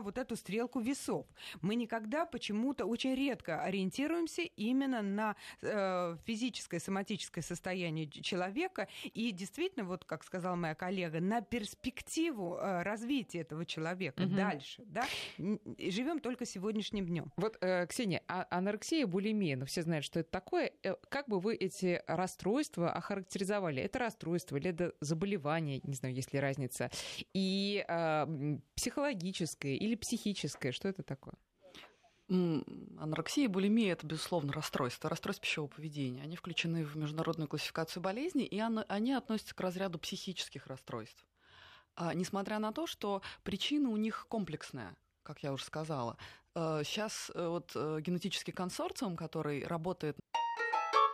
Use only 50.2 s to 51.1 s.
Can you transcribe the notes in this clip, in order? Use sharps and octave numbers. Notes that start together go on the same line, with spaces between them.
A#5
A4 A#4
E5 G#5 A5
A4 C#5 C#6 D6